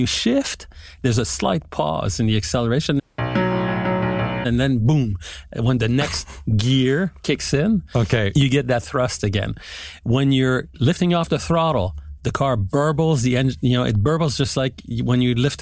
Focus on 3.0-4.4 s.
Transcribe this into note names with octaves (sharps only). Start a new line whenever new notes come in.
B1
F#3
A2
A2
F#3
B1
B1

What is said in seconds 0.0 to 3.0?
shift, there's a slight pause in the acceleration